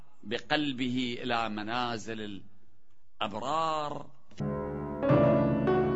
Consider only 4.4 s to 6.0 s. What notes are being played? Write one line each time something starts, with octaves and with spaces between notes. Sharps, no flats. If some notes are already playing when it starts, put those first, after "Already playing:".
Already playing: D2 D3 G#3
C#4
C#2 C#3 E3 A3 D4 E4
F#4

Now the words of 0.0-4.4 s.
بقلبه إلى منازل الأبرار